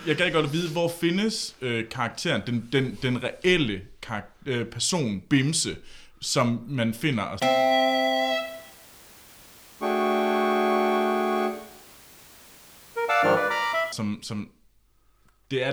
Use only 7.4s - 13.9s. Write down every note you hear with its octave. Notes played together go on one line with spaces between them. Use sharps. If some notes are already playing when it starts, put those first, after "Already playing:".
C4 E5
A3 D4 F#4 G#4 G5 C#6
A#4
D5 F5 F#5 A5 D6 E6
G#2 D#3 F3 D4 F6
B4 D5
A#5 B5 D6 F6
E5 B5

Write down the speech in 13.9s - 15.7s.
som, som det er